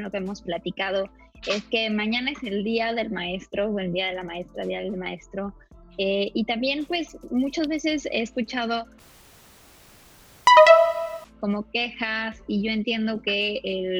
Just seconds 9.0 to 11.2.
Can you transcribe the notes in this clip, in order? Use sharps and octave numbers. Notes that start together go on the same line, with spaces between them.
B5
D#5
E5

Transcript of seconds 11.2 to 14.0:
como quejas y yo entiendo que